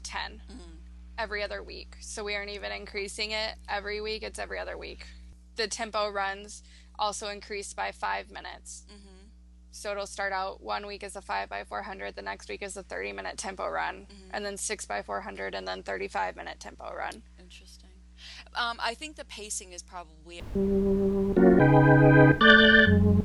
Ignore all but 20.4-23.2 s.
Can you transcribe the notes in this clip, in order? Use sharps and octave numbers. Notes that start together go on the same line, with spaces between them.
G3
F#3 A#3 C#4 F4 F#4
C#3 D#4 G#4 B4 G5
A3 D5 F#6 G6 A6
F#2 G#3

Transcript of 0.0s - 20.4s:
10 Mm-hmm. every other week. So we aren't even increasing it every week, it's every other week. The tempo runs also increase by five minutes. Mm-hmm. So it'll start out one week as a 5 by 400, the next week is a 30 minute tempo run, Mm-hmm. and then 6 by 400, and then 35 minute tempo run. Interesting. Um, I think the pacing is probably